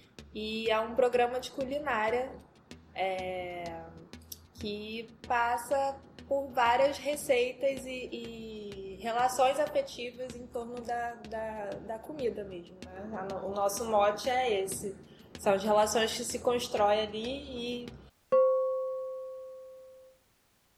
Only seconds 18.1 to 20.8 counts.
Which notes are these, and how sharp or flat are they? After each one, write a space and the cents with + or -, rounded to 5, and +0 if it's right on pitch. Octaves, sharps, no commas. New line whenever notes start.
C5 -5 C#6 +0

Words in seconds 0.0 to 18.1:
e é um programa de culinária é, que passa por várias receitas e, e relações afetivas em torno da, da, da comida mesmo. Né? O nosso mote é esse. São as relações que se constroem ali e,